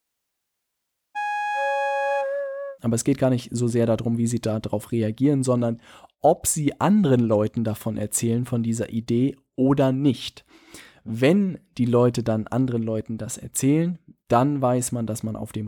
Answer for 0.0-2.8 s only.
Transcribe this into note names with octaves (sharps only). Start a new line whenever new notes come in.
G#5
C#5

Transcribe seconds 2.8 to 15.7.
Aber es geht gar nicht so sehr darum, wie sie darauf reagieren, sondern ob sie anderen Leuten davon erzählen, von dieser Idee oder nicht. Wenn die Leute dann anderen Leuten das erzählen, dann weiß man, dass man auf dem